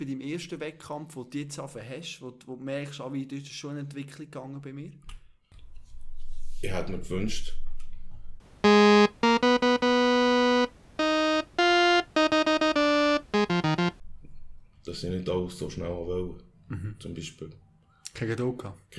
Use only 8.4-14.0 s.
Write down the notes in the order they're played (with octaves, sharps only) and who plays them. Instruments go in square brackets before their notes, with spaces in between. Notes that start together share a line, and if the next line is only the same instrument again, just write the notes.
[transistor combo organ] G#3
A#3
B3
B3
B3
D#4
F4
D#4
D#4
D#4
D#4
D4
G#3
F3
D#3
F3